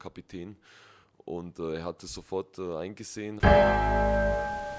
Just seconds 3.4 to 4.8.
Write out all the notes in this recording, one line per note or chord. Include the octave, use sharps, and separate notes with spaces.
D#1 G#1 G#3 D5 E5 G#5 G6